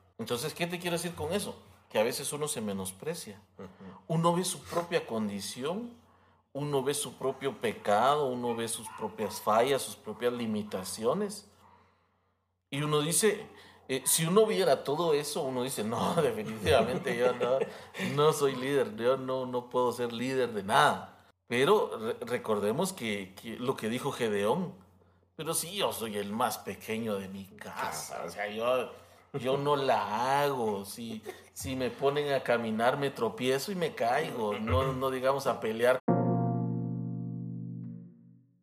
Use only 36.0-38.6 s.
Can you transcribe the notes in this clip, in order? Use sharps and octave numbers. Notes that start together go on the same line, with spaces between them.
B2 F3 A#3 C#4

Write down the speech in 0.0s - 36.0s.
Entonces, ¿qué te quiero decir con eso? Que a veces uno se menosprecia. Uno ve su propia condición, uno ve su propio pecado, uno ve sus propias fallas, sus propias limitaciones. Y uno dice, eh, si uno viera todo eso, uno dice, no, definitivamente yo no, soy líder, yo no, no puedo ser líder de nada. Pero re- recordemos que, que lo que dijo Gedeón, pero sí, yo soy el más pequeño de mi casa, o sea, yo, yo no la hago, si, si me ponen a caminar me tropiezo y me caigo, no, no digamos a pelear